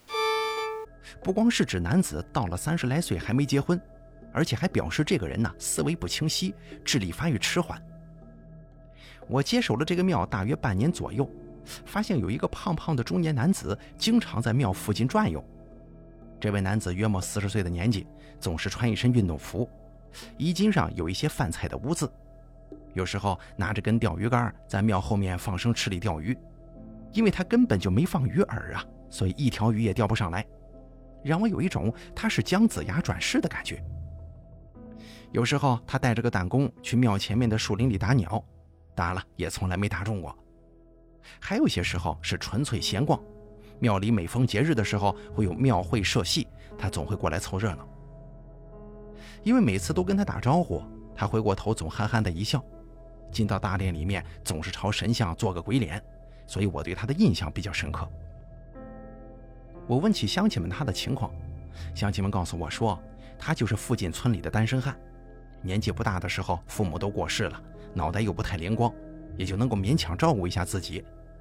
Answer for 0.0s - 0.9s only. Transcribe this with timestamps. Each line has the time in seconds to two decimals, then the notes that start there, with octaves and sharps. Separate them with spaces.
0.11 A4 D6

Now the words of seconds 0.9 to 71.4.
不光是指男子到了三十来岁还没结婚，而且还表示这个人呢思维不清晰，智力发育迟缓。我接手了这个庙大约半年左右。发现有一个胖胖的中年男子经常在庙附近转悠。这位男子约莫四十岁的年纪，总是穿一身运动服，衣襟上有一些饭菜的污渍。有时候拿着根钓鱼竿在庙后面放生池里钓鱼，因为他根本就没放鱼饵啊，所以一条鱼也钓不上来，让我有一种他是姜子牙转世的感觉。有时候他带着个弹弓去庙前面的树林里打鸟，打了也从来没打中过。还有些时候是纯粹闲逛，庙里每逢节日的时候会有庙会社戏，他总会过来凑热闹。因为每次都跟他打招呼，他回过头总憨憨的一笑，进到大殿里面总是朝神像做个鬼脸，所以我对他的印象比较深刻。我问起乡亲们他的情况，乡亲们告诉我说，他就是附近村里的单身汉，年纪不大的时候父母都过世了，脑袋又不太灵光。也就能够勉强照顾一下自己，